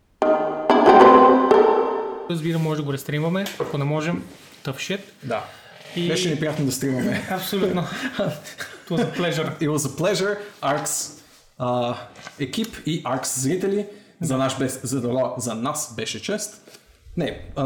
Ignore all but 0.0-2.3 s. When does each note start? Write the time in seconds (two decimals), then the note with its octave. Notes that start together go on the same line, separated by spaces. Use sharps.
0.22 D#3
0.70 D4 E4
0.86 F#3 A3 C4
1.00 C4 B4 C5
1.51 A4 A#4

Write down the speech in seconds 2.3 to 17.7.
разбирам, може да го рестримваме. Ако не можем, tough shit. Да. И... Беше неприятно да стримаме. Абсолютно. It was a pleasure. It was a pleasure, ARX а, екип и ARX зрители. За, наш бе, за, за нас беше чест. Не, а